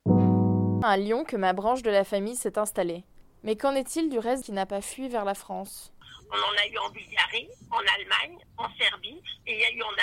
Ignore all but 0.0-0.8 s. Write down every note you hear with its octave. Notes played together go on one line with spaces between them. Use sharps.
G#2 F#3 B3